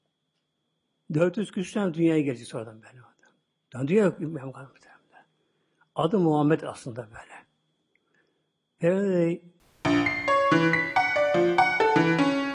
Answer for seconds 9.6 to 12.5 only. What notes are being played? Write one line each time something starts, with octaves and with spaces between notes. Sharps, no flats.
A#1
C7
C#5
E3
B6
F#5
D5
F3
F#5
A4
E3
C#4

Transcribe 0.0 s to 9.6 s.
400 küsürden dünyaya geldi sonradan böyle. Yani dünya yok İmam Gazali Adı Muhammed aslında böyle. Peygamber